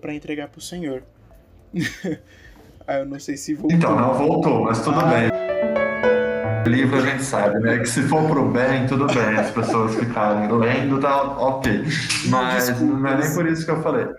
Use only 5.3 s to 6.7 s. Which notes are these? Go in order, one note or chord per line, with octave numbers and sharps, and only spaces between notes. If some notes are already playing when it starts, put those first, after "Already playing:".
Already playing: F#3 E5
D5
A3
C#5
A3 B4
A2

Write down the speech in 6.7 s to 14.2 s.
Livro a gente sabe, né? Que se for pro bem, tudo bem. As pessoas ficarem lendo, tá ok. Mas Desculpa, não é nem por isso que eu falei.